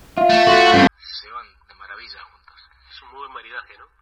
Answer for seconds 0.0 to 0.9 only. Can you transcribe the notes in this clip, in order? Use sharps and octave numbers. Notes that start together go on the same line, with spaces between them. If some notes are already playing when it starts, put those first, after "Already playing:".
F4 E5
A3
F#4 A4 C6
G2 C4 C#4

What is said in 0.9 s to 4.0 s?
Se van de maravilla juntos. Es un muy buen maridaje, ¿no?